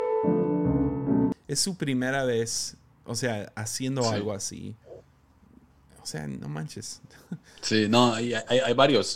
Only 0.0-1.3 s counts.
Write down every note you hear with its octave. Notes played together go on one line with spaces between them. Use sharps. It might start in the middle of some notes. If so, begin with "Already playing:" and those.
Already playing: A4 B4
D3 F3 A3 D4
C#2
B2 F#3 A3 C#4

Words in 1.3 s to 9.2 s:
Es su primera vez, o sea, haciendo Sí. algo así. O sea, no manches. Sí, no, hay, hay, hay varios.